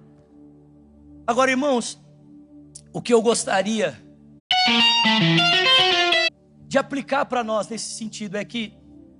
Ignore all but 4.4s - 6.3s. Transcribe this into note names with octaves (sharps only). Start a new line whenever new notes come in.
F#5
A#3
A#5
A3
E3
F5
F#4
C5
F#4
F4
E5